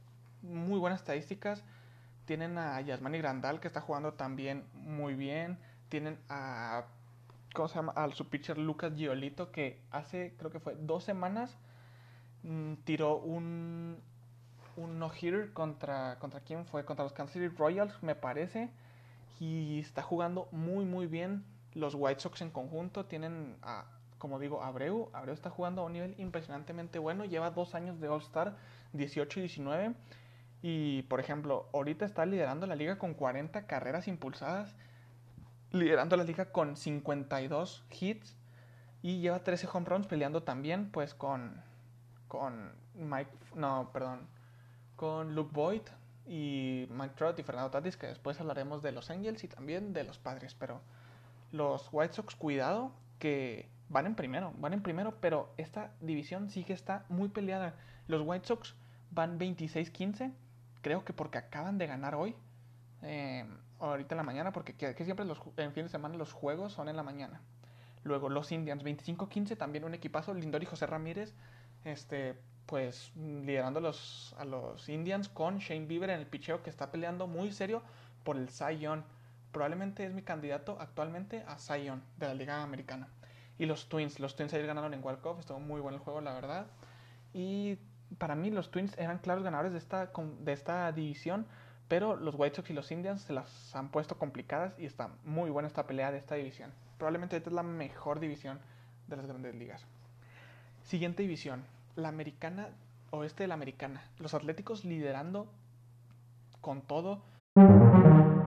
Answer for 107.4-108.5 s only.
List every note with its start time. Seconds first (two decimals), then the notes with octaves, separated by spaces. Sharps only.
107.56 G3
107.68 G#2
107.80 A#2
107.92 F#3
108.04 D#3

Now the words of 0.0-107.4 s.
muy buenas estadísticas. Tienen a Yasmani Grandal, que está jugando también muy bien. Tienen a. ¿Cómo se llama? Al su pitcher Lucas Giolito, que hace, creo que fue dos semanas, mm, tiró un. Un no-hitter contra. ¿Contra quién fue? Contra los Kansas City Royals, me parece. Y está jugando muy, muy bien. Los White Sox en conjunto tienen a como digo, Abreu. Abreu está jugando a un nivel impresionantemente bueno. Lleva dos años de All-Star, 18 y 19. Y, por ejemplo, ahorita está liderando la liga con 40 carreras impulsadas, liderando la liga con 52 hits y lleva 13 home runs peleando también, pues, con, con Mike, no, perdón, con Luke Boyd y Mike Trout y Fernando Tatis, que después hablaremos de los Angels y también de los Padres, pero los White Sox, cuidado, que van en primero, van en primero, pero esta división sí que está muy peleada. Los White Sox van 26-15 creo que porque acaban de ganar hoy, eh, ahorita en la mañana, porque que, siempre los, en fin de semana los juegos son en la mañana. Luego los Indians 25-15, también un equipazo, Lindor y José Ramírez, este, pues liderando a los, a los Indians con Shane Bieber en el picheo que está peleando muy serio por el Cy Young. Probablemente es mi candidato actualmente a Cy Young de la Liga Americana. Y los Twins, los Twins ayer ganaron en Walk estuvo muy bueno el juego, la verdad. Y para mí los Twins eran claros ganadores de esta, de esta división, pero los White Sox y los Indians se las han puesto complicadas y está muy buena esta pelea de esta división. Probablemente esta es la mejor división de las grandes ligas. Siguiente división, la americana, oeste de la americana. Los Atléticos liderando con todo